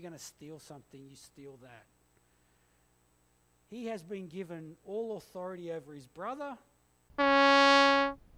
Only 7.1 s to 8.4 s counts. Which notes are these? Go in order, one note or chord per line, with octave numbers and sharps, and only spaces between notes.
C#4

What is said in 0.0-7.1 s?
going to steal something, you steal that. He has been given all authority over his brother,